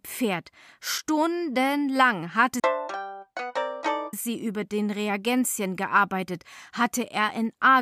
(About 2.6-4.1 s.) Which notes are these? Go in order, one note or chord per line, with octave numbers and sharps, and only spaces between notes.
D4 C5 E5 A5
G3 G5
B3 F#5
C4 A#4 D5
E3 D#4 A4 D5